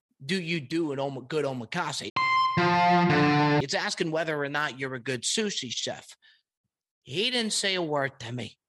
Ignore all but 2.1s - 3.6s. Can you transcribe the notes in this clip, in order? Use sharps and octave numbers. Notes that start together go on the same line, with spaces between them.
C6
F3
D3